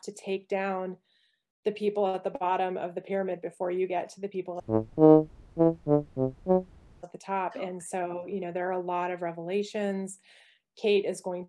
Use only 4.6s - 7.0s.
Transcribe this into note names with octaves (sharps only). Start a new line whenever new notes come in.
A2
D#3
E3
D3
C3
F#3